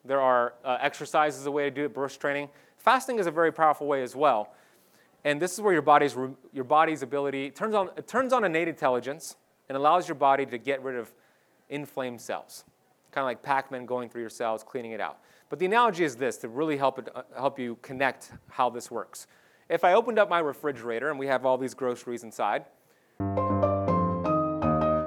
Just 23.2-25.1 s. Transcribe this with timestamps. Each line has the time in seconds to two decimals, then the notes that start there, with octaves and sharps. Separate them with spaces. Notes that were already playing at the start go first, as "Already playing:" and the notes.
Already playing: G2
23.37 C5 C6
23.50 G2
23.62 D5 D6
23.87 F2 C5 C6
24.24 D#3 D#5 D#6
24.62 D#2 D#5 D#6
24.81 D#5 D#6